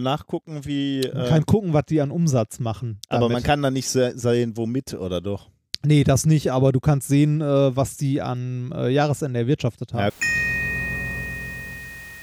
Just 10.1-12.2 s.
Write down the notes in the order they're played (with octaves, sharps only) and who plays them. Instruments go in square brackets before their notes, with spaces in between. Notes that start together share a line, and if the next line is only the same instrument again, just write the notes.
[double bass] F1 B1 [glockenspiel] A#6 D#7